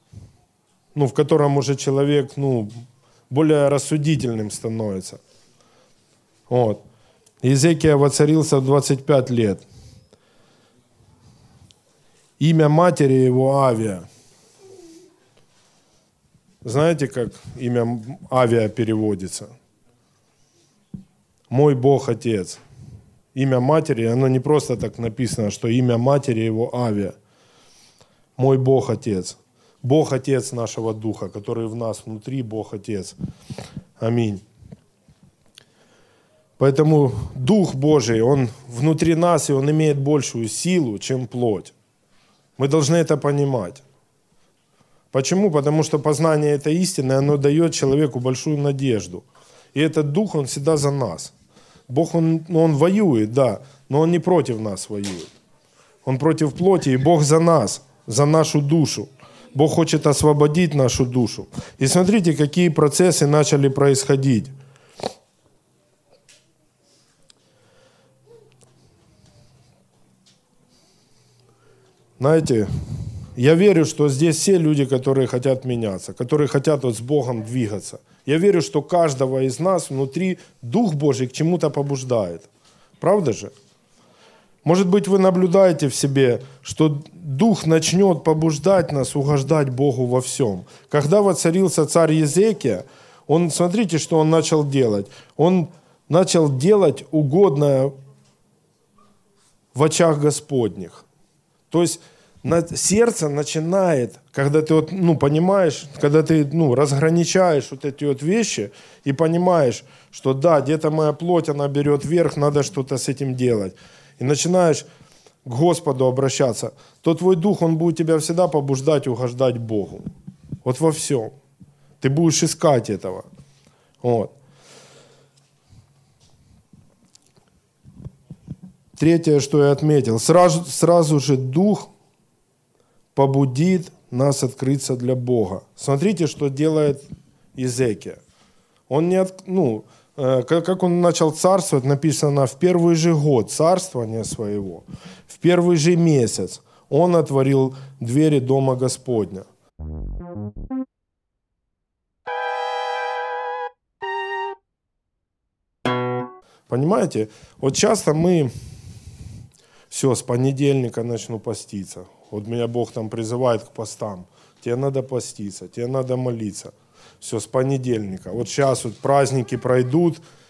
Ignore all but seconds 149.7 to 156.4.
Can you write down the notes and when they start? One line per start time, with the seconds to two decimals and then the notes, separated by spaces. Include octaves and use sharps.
149.79 D#2
149.99 F#1
150.20 F3
150.35 G#2
150.56 D1
150.70 C4
152.27 B4 D#5 E5 G5 G#5
154.02 G4 A#5
155.85 B2